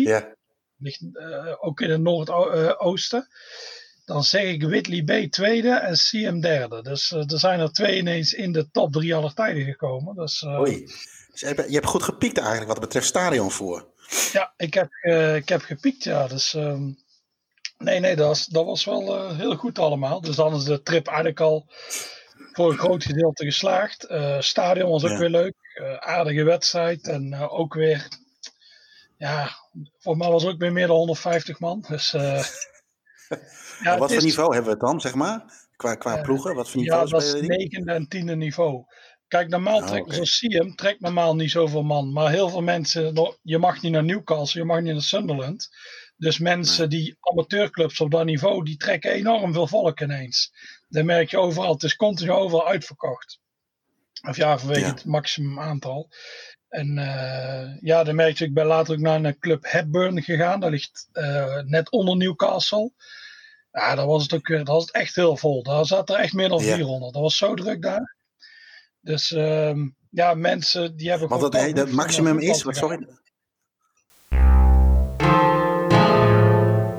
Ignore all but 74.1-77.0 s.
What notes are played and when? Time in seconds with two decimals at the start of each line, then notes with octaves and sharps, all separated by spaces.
74.32 C2
75.20 D#3 F3 A4
75.90 A#2 F3 G#3 A3
76.22 A2